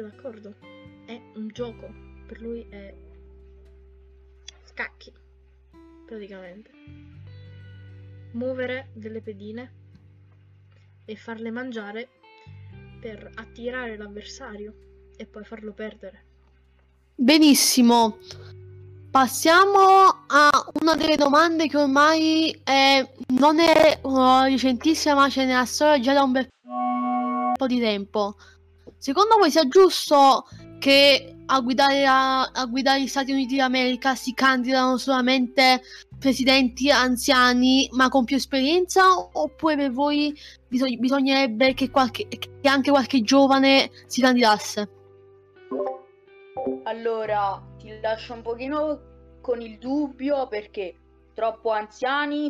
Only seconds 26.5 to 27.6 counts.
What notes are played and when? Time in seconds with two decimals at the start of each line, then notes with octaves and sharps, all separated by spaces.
26.67 B3 A#4 D#5 F#5 C#6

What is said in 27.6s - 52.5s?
po' di tempo. Secondo voi sia giusto che a guidare, a, a guidare gli Stati Uniti d'America si candidano solamente presidenti anziani ma con più esperienza oppure per voi bisog- bisognerebbe che, qualche, che anche qualche giovane si candidasse? Allora, ti lascio un pochino con il dubbio perché troppo anziani,